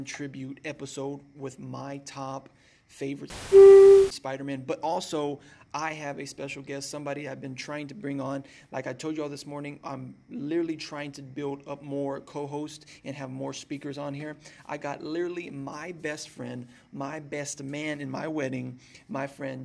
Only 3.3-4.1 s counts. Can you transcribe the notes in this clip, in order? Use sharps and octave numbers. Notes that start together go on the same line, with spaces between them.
G4